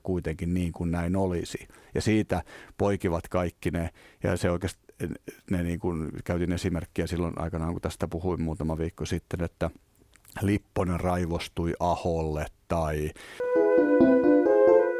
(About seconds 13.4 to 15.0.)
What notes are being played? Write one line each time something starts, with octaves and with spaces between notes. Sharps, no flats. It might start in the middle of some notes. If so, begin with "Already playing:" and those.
Already playing: B4
E4 G#4
D4 F4
C4 E4
D4 F4
E4 G#4 C5
F4 A4
B4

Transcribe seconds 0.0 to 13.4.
kuitenkin niin kuin näin olisi. Ja siitä poikivat kaikki ne, ja se oikeasti, ne niin kuin, käytin esimerkkiä silloin aikanaan, kun tästä puhuin muutama viikko sitten, että Lipponen raivostui Aholle tai,